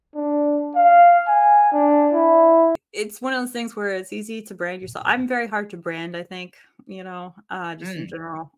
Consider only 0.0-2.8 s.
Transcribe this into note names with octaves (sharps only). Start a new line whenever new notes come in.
D4
F5
G#5
D4
E4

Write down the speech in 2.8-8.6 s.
it's one of those things where it's easy to brand yourself. I'm very hard to brand, I think, you know, uh just mm. in general.